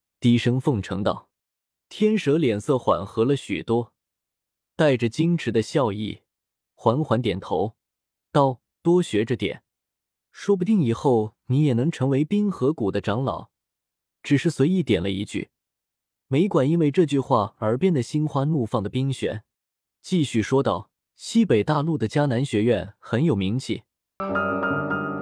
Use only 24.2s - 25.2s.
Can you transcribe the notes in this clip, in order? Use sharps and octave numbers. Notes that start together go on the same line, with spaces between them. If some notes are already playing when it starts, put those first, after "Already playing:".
Already playing: G3 D6 E6
F#2
D#6 F6
F#2
D#6 F6
D3
G3 D#6 F6